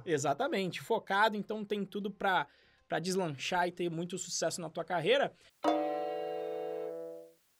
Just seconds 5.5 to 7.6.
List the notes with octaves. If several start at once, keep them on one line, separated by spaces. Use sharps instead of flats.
E3 D#4 A4 D5 F5 F#5